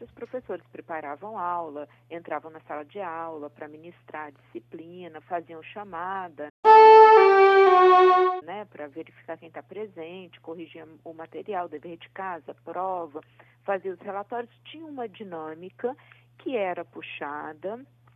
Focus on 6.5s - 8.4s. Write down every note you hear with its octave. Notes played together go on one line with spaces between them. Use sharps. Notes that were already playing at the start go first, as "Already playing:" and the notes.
A4
G4
F#4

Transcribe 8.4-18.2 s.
né, para verificar quem está presente, corrigiam o material, dever de casa, prova, faziam os relatórios, tinha uma dinâmica que era puxada,